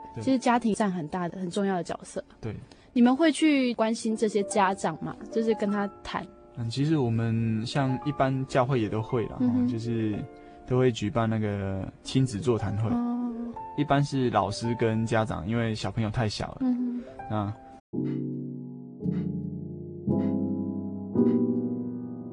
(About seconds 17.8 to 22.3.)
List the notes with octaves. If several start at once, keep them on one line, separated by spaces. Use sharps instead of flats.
C#3 F#3 B3 D#4
F#2 D3 F3 G#3
G2 E3 G#3 C4 E4
A#2 F#3 B3 D#4 G4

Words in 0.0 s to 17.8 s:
其实家庭占很大的、很重要的角色。对，你们会去关心这些家长吗？就是跟他谈。嗯，其实我们像一般教会也都会啦，嗯、就是都会举办那个亲子座谈会。哦。一般是老师跟家长，因为小朋友太小了，嗯，那